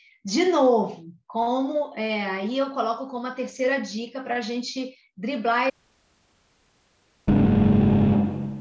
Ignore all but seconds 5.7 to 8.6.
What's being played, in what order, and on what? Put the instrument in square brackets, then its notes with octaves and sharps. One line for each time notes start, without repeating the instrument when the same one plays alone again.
[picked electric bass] F#1 G#2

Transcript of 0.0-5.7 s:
de novo, como é, aí eu coloco como a terceira dica para a gente driblar